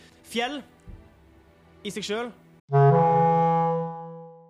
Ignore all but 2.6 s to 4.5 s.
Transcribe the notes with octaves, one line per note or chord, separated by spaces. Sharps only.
C#3
E3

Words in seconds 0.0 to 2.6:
Fjell i seg sjøl